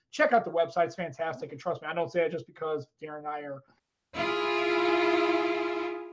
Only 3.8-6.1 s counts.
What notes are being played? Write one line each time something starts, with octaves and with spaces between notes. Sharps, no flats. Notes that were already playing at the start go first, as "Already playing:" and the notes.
E4 F4 G#4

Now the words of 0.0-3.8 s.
Check out the website; it's fantastic. And trust me, I don't say it just because Darren and I are